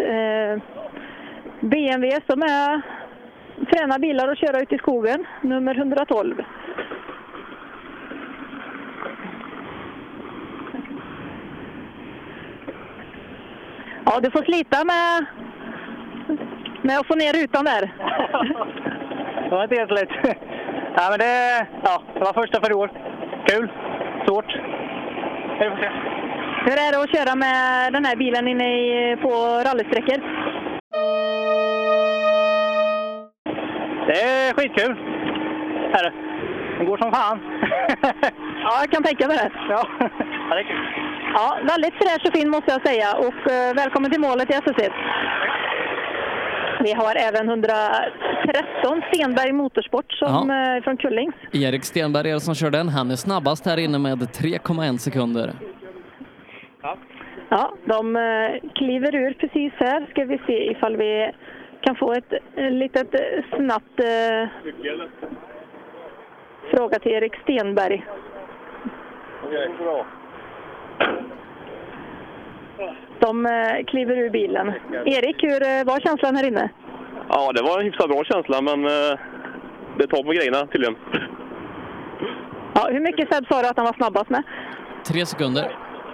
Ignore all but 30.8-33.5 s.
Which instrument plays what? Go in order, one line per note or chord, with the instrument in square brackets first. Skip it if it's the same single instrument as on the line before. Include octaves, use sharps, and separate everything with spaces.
[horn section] A3 D#5